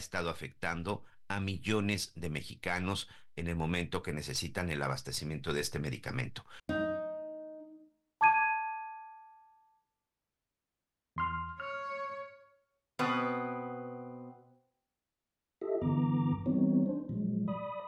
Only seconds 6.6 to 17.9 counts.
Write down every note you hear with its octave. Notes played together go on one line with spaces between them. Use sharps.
D#4
A5 D6 G#6 D#7
E2 C6 F6
C#5 F6
B2 B3 C4 B4
F4 G4 A4 D#5 E5
G2 D3 E3 B3 A#5 D6
E3 G3 B3 C4 D#4 C#5
C#4 D4 C5
A#2 F3 F#3 G#3
D5 B5 D#6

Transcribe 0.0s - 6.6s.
estado afectando a millones de mexicanos en el momento que necesitan el abastecimiento de este medicamento,